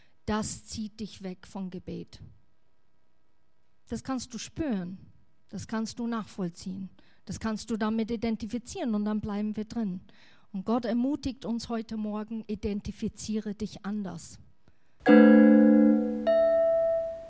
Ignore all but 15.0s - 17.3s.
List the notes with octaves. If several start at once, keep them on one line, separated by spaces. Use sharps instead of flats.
A3 D4 B4 C5 F#5 G#6
E5